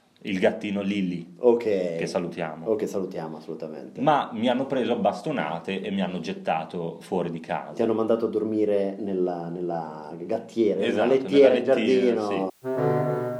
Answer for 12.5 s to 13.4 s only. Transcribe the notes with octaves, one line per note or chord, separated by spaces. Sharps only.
C3
B2 D3
C3
B2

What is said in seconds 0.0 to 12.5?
il gattino Lilly, Ok. che salutiamo. Ok, salutiamo assolutamente. Ma mi hanno preso a bastonate e mi hanno gettato fuori di casa. Ti hanno mandato a dormire nella, nella gattiera, Esatto, nella lettiera nella lettiera, giardino, sì.